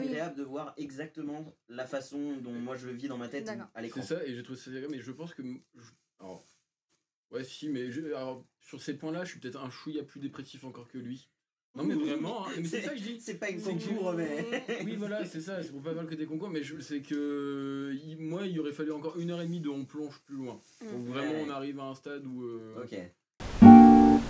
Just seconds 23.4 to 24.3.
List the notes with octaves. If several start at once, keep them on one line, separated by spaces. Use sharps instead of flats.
A#3 D4 F#4 A4 G5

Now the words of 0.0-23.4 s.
agréable de voir exactement la façon dont moi je le vis dans ma tête à l'écran. C'est ça, et j'ai trouvé ça agréable, mais je pense que. je- Alors, ouais, si, mais je- alors, sur ces points-là, je suis peut-être un chouïa plus dépressif encore que lui. Non, mais vraiment, hein. c'est C'est- ça que je dis. C'est pas une C'est que- concours, mais. Oui, voilà, c'est ça, c'est pour pas voir le côté concours, mais sais que moi, il aurait fallu encore une heure et demie de on plonge plus loin. Mm. Donc vraiment, Ouais. on arrive à un stade où. euh, Ok.